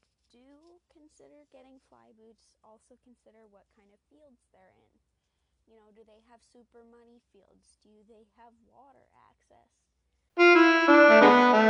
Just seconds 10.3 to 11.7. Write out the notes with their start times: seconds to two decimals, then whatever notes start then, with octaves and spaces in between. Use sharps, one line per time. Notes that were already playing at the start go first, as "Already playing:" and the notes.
10.39 F4
10.55 E4
10.88 D4
11.09 A3
11.21 D3 G#3 B3
11.53 A3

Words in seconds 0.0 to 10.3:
do consider getting fly boots, also consider what kind of fields they're in. You know, do they have super muddy fields? Do they have water access?